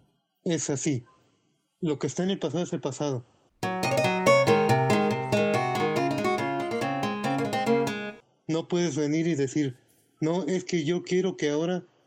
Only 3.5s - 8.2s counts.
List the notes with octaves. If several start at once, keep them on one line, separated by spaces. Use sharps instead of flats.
F#3
C3 D#5
C#5
D#5
F#3
C3 C#5
D#3 G#3 A#4
C3
D#3 G#3
C3
D#3 G#3
C3 F#4
D#3 G#3
C#3 F4
D#4
G#3
F#4
C#3 F4
G#3
A#3
C#3 C4
G#3
C#3 C4
A#3
G#3
C4
C#3 A#3
G#3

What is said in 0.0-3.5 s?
es así. Lo que está en el pasado es el pasado.